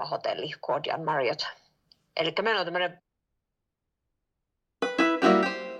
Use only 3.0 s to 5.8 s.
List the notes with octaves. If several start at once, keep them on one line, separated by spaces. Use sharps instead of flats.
B4
E4 B4
G3 A#3 E4 F#4 G4
G4 C5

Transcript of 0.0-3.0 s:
hotelli, Cordian Marriott. Eli meillä on tämmöinen